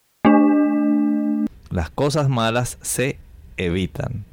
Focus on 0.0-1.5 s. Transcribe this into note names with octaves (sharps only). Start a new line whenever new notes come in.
A3 D4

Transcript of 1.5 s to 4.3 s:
Las cosas malas se evitan.